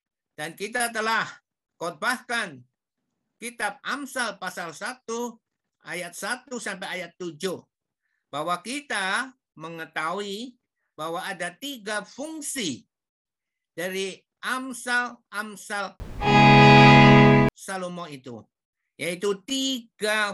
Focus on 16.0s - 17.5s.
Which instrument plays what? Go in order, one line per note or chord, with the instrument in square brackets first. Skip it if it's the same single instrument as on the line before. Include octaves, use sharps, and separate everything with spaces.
[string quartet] C#3 G#3 B3 E4 G#4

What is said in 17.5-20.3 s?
Salomo itu yaitu tiga